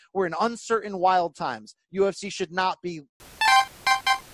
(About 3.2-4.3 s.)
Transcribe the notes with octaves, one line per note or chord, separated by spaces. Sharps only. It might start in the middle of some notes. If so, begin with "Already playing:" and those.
A5
G5 C6
G5 C6
G5 C6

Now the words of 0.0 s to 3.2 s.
We're in uncertain, wild times. UFC should not be